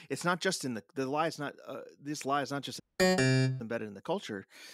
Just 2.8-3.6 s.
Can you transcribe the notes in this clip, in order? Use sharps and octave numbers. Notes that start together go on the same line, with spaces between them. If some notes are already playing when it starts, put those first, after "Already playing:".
F#3
C3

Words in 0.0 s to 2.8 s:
It's not just in the the lie is not uh, this lie is not just